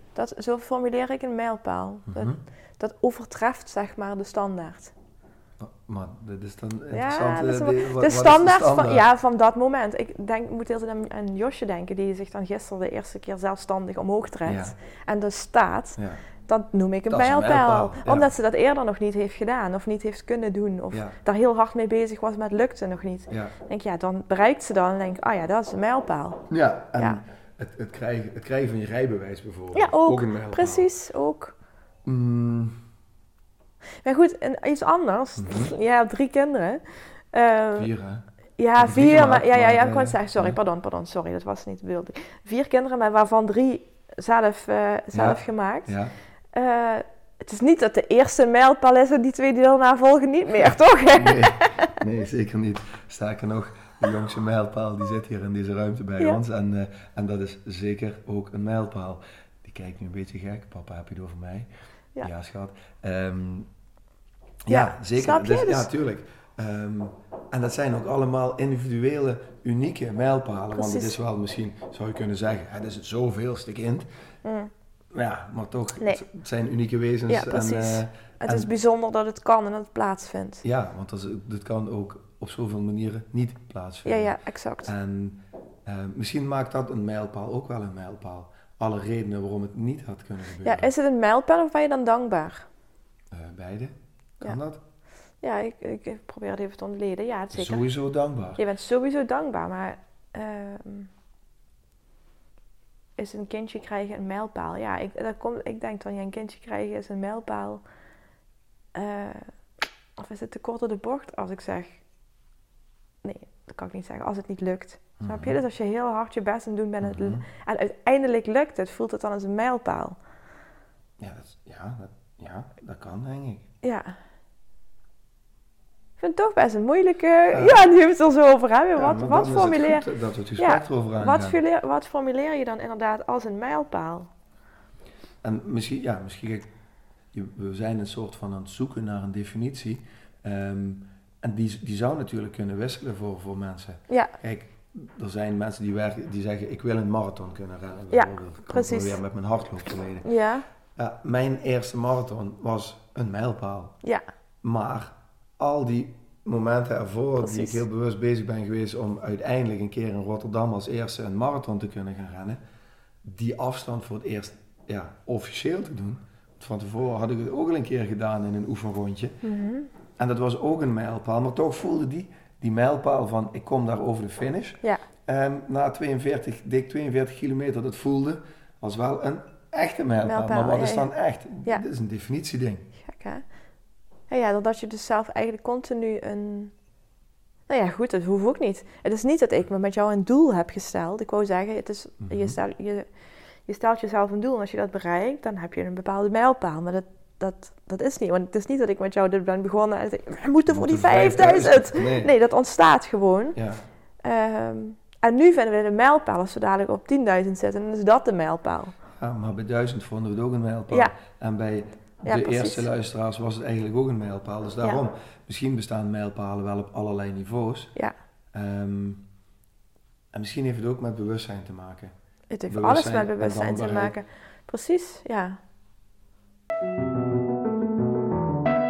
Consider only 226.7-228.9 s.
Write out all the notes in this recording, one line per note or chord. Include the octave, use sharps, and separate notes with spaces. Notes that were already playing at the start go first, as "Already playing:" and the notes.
Already playing: E5
F#3
C3
B2
B2
B3
A3
A3
B2
A3
E2
D3
B3 E5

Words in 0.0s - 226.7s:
Dat, zo formuleer ik een mijlpaal. Mhm. Dat, dat, overtreft zeg maar de standaard. Oh, maar dat is dan Ja, interessant. dat is de, de, wat, standaard, Van, ja, van dat moment. Ik denk, moet heel aan, aan Josje denken, die zich dan gisteren de eerste keer zelfstandig omhoog trekt. Ja. En dus staat. Ja. Dat noem ik een Dat mijlpaal. ja. Omdat ze dat eerder nog niet heeft gedaan. Of niet heeft kunnen doen. Of Ja. daar heel hard mee bezig was, maar het lukte nog niet. Ja. Dan denk ja, dan bereikt ze dan en denk ah ja, dat is een mijlpaal. Ja, en Ja. Het, het, krijgen, het krijgen van je rijbewijs bijvoorbeeld. Ja, ook. een mijlpaal. Precies, ook. Mm, Maar goed, en iets anders. Jij hebt drie kinderen. Eh, vier, hè? Ja, drie vier, maar ja, ja, ja, ik eh, kon zeggen, sorry, ja. pardon, pardon, sorry, dat was niet bedoeld. Vier kinderen, maar waarvan drie zelf, eh, zelf Ja. gemaakt. Ja. Eh, het is niet dat de eerste mijlpaal is en die twee die daarna volgen niet meer, toch? Nee, nee, zeker niet. Sterker nog, de jongste mijlpaal die zit hier in deze ruimte bij Ja. ons. En, eh, en dat is zeker ook een mijlpaal. Die kijkt nu een beetje gek. Papa, heb je het over mij? Ja. schat. Ehm, ja, zeker. snap je? Dus, ja, Dus- tuurlijk. Ehm, en dat zijn ook allemaal individuele, unieke mijlpalen. Want het is wel misschien, zou je kunnen zeggen, het is het zoveelste kind. Mm. Ja, maar toch, Nee. het zijn unieke wezens. Ja, precies. En, eh, Het En- is bijzonder dat het kan en dat het plaatsvindt. ja, want dat kan ook op zoveel manieren niet Ja, plaatsvinden. ja, exact. En eh, misschien maakt dat een mijlpaal ook wel een mijlpaal. Alle redenen waarom het niet had kunnen gebeuren. Ja, is het een mijlpaal of ben je dan dankbaar? Eh, beide. Kan Ja. dat? Ja, ik, ik, ik probeer het even te ontleden. Ja, zeker. Sowieso dankbaar. Je bent sowieso dankbaar, maar ehm, is een kindje krijgen een mijlpaal? Ja, ik, dat komt, ik denk dan, ja, een kindje krijgen is een mijlpaal. Eh, of is het te kort door de bocht als ik zeg, nee, dat kan ik niet zeggen, als het niet lukt. Snap je? Mhm. Dus als je heel hard je best aan het doen bent en, Mhm. en uiteindelijk lukt het, voelt het dan als een mijlpaal. Ja, dat, ja, dat, ja, dat kan denk ik. Ja. Ik vind het toch best een moeilijke... Ja, nu hebben we het er zo over hebben. Ja, wat wat formuleer... goed dat we het gesprek erover aangaan. Wat, formuleer, wat formuleer je dan inderdaad als een mijlpaal? En misschien, ja, misschien, je- we zijn een soort van aan het zoeken naar een definitie. Ehm, en die, die zou natuurlijk kunnen wisselen voor, voor mensen. Ja, Kijk, er zijn mensen die, werken, die zeggen, ik wil een marathon kunnen rennen. Ja. Ik precies. weer met mijn hardloopverleden. ja, Ja, mijn eerste marathon was een mijlpaal. ja, Maar al die momenten ervoor die ik heel bewust bezig ben geweest om uiteindelijk een keer in Rotterdam als eerste een marathon te kunnen gaan rennen, die afstand voor het eerst ja, officieel te doen. Want van tevoren had ik het ook al een keer gedaan in een oefenrondje. mhm, En dat was ook een mijlpaal, maar toch voelde die, die mijlpaal van ik kom daar over de finish. ja, Ehm, na 42, dik 42 kilometer, dat voelde als wel een echte mijlpaal. Mijlpaal, maar wat ja, is dan echt? Ja. Dit is een definitieding. gek hè? Ja, ja, dat je dus zelf eigenlijk continu een... Nou ja, goed, dat hoeft ook niet. Het is niet dat ik me met jou een doel heb gesteld. Ik wou zeggen, het is, Mhm. je, stel, je, je stelt jezelf een doel en als je dat bereikt, dan heb je een bepaalde mijlpaal. Maar dat, dat, dat is niet, want het is niet dat ik met jou dit ben begonnen en zeg, we moeten voor die 5000. Nee. Nee, dat ontstaat gewoon. Ja. Ehm, en nu vinden we de mijlpaal, als we dadelijk op 10.000 zitten, dan is dat de mijlpaal. Ja, maar bij duizend vonden we het ook een mijlpaal. Ja. En bij de eerste luisteraars was het eigenlijk ook een mijlpaal. Dus daarom, misschien bestaan mijlpalen wel op allerlei niveaus. Ja, Ehm, En misschien heeft het ook met bewustzijn te maken. Het heeft Bewustzijn alles met bewustzijn te maken. Precies, ja.